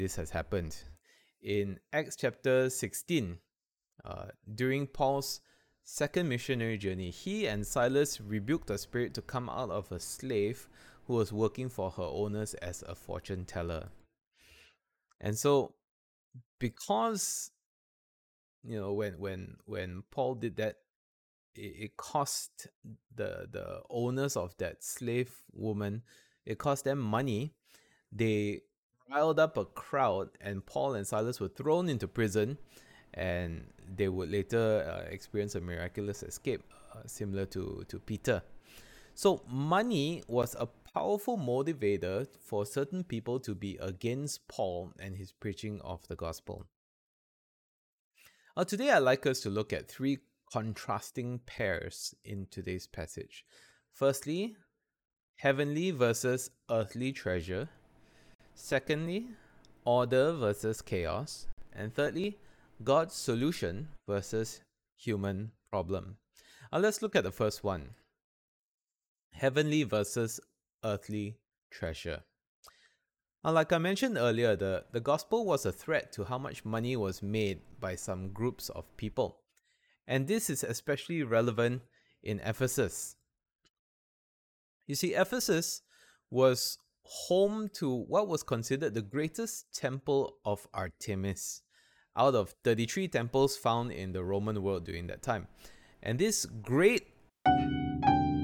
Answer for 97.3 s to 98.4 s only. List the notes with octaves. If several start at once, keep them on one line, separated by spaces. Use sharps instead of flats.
E1 D2 C3 F#5
G#5
E1 D2 C3 G5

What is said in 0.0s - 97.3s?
this has happened. In Acts chapter 16, uh, during Paul's second missionary journey, he and Silas rebuked a spirit to come out of a slave who was working for her owners as a fortune teller. And so, because you know when when when Paul did that, it, cost the the owners of that slave woman, it cost them money. They riled up a crowd, and Paul and Silas were thrown into prison and they would later uh, experience a miraculous escape, uh, similar to, to Peter. So, money was a powerful motivator for certain people to be against Paul and his preaching of the gospel. Now, today I'd like us to look at three contrasting pairs in today's passage. Firstly, heavenly versus earthly treasure. Secondly, order versus chaos. And thirdly, God's solution versus human problem. Now let's look at the first one heavenly versus earthly treasure. Now, like I mentioned earlier, the, the gospel was a threat to how much money was made by some groups of people. And this is especially relevant in Ephesus. You see, Ephesus was home to what was considered the greatest temple of Artemis out of 33 temples found in the Roman world during that time. And this great